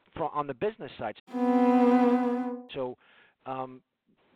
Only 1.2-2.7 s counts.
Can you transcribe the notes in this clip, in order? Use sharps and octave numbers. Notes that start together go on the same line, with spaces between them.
B3 C4